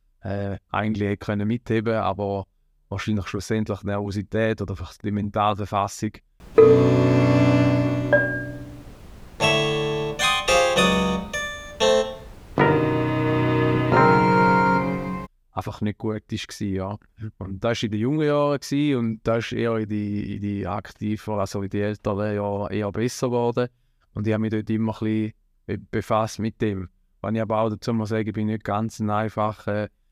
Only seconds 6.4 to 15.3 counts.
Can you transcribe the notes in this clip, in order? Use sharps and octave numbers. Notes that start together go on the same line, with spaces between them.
F#2 B2 D4 A4
D5
A2 D3 C#5 E5
D5 F#5 G5 C6 C#6 D#6
F4 G4 G#4 C5 C#5 F5
C#2 F#3 D5 F#5 D#6
D5
A3 C4
G1 F#2 B2 D#3 B3 A#4
G#1 D2 C#3 F#3 C4 A#4 C5 F6